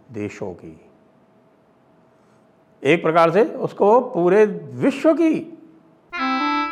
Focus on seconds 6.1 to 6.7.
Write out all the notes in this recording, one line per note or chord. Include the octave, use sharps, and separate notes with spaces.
F4
C4 E4
D4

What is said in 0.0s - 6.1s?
देशों की। एक प्रकार से उसको पूरे विश्व की